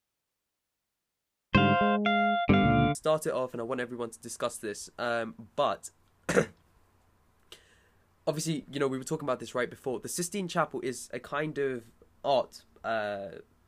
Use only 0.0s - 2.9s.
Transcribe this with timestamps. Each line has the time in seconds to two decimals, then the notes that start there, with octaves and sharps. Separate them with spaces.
1.55 G#2 D3 G3 C5 F5
1.81 G#3
2.06 F5
2.49 G2 D3 G3 B3 F5
2.63 C#2 A#2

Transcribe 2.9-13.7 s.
start it off and I want everyone to discuss this. Um, but obviously, you know, we were talking about this right before. The Sistine Chapel is a kind of art uh,